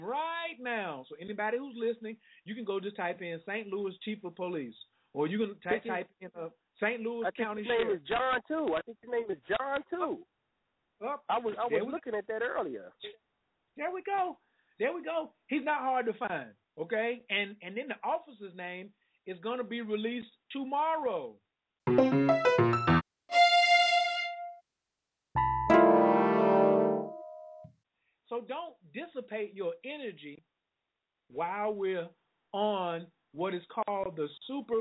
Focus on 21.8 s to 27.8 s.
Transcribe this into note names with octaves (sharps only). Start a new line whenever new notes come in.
B2
C4
C#3
E5
B4
A#2
E6
E2
F5
C2 A5 B5
D#3 G3 A3 E4 F4 D#5 F5 B5